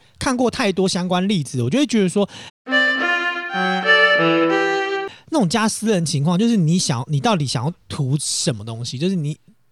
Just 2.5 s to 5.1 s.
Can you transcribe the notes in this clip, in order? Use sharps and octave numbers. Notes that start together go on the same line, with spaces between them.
C4 D5
F4
F#3 G5
A4 D5
E3
G4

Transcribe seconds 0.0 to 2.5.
看过太多相关例子，我就会觉得说，